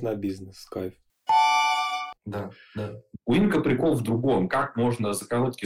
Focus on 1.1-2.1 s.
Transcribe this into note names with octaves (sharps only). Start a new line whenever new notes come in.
F#5 A5 D6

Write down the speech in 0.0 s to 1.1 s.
на бизнес. Кайф.